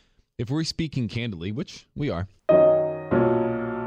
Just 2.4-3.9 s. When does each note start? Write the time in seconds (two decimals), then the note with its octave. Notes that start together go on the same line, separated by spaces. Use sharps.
2.49 F#2 D#3 F#3 C#4 D#5
3.11 B1 A#2 F#3 C#4